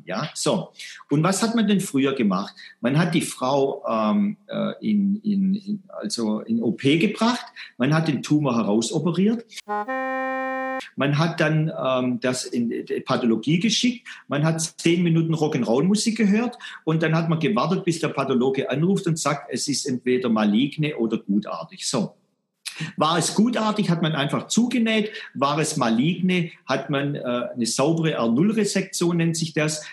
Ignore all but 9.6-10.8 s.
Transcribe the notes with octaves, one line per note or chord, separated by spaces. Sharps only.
G#3
C4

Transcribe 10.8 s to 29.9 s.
man hat dann ähm, das in die Pathologie geschickt, man hat zehn Minuten Rock'n'Roll-Musik gehört und dann hat man gewartet, bis der Pathologe anruft und sagt, es ist entweder maligne oder gutartig. So. War es gutartig, hat man einfach zugenäht. War es maligne, hat man äh, eine saubere R0-Resektion, nennt sich das.